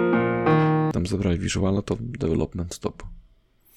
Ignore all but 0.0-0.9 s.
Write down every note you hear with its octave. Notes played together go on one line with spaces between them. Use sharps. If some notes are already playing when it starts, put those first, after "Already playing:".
Already playing: F3 A#3
A#2
D#3